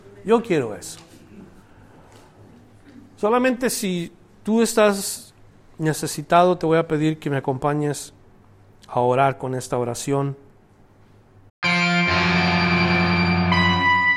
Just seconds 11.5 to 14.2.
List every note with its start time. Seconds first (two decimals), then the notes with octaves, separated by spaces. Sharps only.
11.64 F3 D7
12.07 F#2 F3
13.52 B5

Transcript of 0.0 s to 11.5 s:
Yo quiero eso. Solamente si tú estás necesitado, te voy a pedir que me acompañes a orar con esta oración.